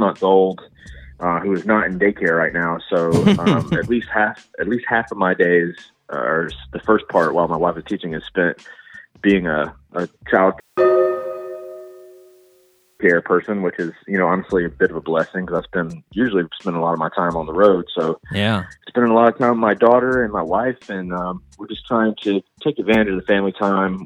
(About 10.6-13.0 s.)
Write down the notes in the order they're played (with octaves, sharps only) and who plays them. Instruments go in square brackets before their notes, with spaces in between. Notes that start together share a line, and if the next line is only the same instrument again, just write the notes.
[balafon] F#4 C5 D#5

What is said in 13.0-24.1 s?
care person, which is you know honestly a bit of a blessing because I spend usually spend a lot of my time on the road. So Yeah. spending a lot of time with my daughter and my wife, and um, we're just trying to take advantage of the family time